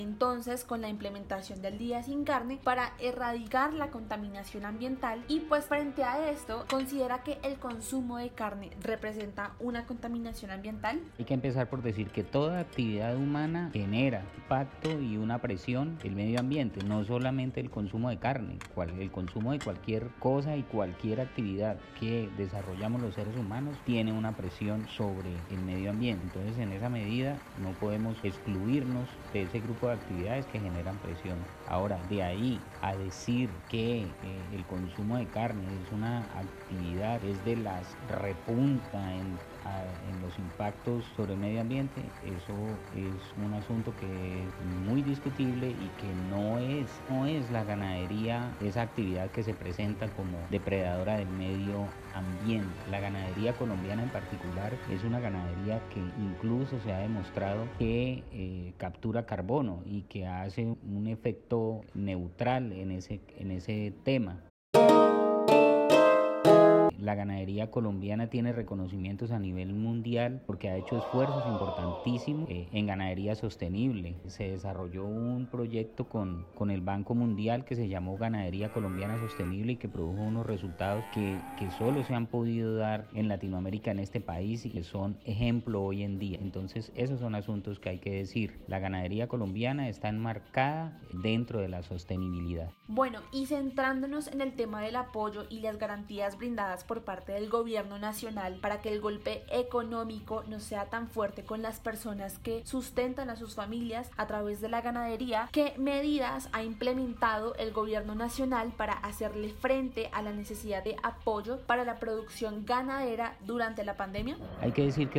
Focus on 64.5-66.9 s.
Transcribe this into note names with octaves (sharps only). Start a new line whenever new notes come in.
G#3 A#3
D#4
A3 D4
D#4 C5 E5
E3 G#3 G#4